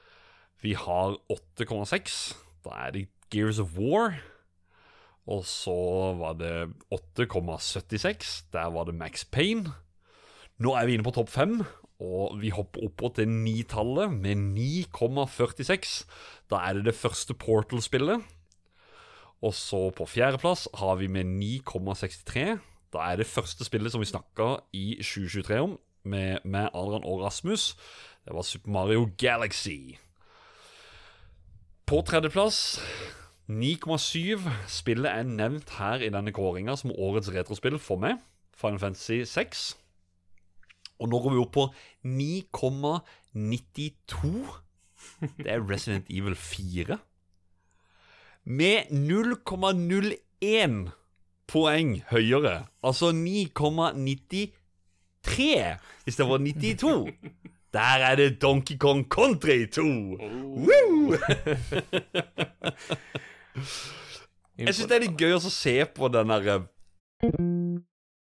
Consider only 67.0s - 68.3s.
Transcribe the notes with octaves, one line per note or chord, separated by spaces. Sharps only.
A#3
E3
D3
F3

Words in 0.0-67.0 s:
Vi har 8,6. Da er det Gears of War. Og så var det 8,76. Der var det Max Payne. Nå er vi inne på topp fem, og vi hopper oppå til nitallet med 9,46. Da er det det første Portal-spillet. Og så på fjerdeplass har vi med 9,63. Da er det første spillet som vi snakka i 2023 om, med, med Adrian og Rasmus. Det var Super Mario Galaxy. På tredjeplass 9,7. Spillet er nevnt her i denne kåringa som årets retrospill for meg. Final Fantasy 6. Og nå går vi opp på 9,92. Det er Resident Evil 4. Med 0,01 poeng høyere. Altså 9,93 istedenfor 92. Der er det Donkey Kong Country 2! Woo! Jeg syns det er litt gøy å se på den der eh,